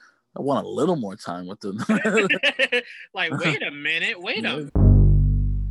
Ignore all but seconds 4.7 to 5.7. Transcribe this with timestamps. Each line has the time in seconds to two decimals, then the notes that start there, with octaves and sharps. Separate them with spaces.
4.76 G1